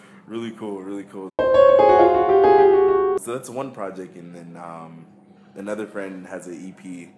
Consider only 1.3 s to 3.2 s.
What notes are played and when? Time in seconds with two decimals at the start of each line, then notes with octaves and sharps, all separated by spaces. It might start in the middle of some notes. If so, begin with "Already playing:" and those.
1.39 C5
1.54 C#5
1.69 C#5
1.79 G#4
1.89 F#4
1.99 F4
2.14 F#4
2.29 G4
2.44 G#4
2.58 G4
2.73 F#4
2.88 F#4